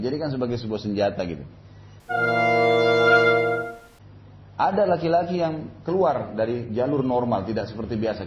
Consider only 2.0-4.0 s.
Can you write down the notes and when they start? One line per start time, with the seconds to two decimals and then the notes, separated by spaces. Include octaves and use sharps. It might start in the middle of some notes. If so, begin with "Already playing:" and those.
2.11 A#2 E3 A#3 F5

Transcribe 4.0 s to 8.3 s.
Ada laki-laki yang keluar dari jalur normal, tidak seperti biasa.